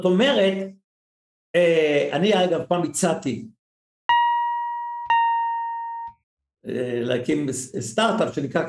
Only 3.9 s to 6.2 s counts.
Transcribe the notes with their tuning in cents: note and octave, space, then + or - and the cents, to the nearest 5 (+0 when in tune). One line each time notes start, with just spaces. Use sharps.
A#5 +35
A#5 -10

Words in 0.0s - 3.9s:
אומרת, אה, אני אגב פעם הצעתי